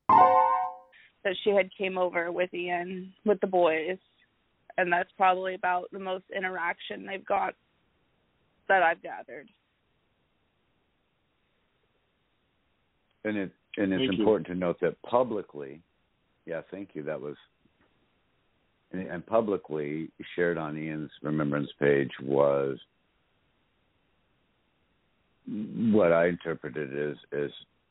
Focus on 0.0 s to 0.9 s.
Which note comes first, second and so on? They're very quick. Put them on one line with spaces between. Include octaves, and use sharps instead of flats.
C6 A5 A#5 F#5 C5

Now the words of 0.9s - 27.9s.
that she had came over with Ian with the boys and that's probably about the most interaction they've got that I've gathered. And it and it's Thank you. important to note that publicly, yeah, thank you. That was and, publicly shared on Ian's remembrance page was what I interpreted as as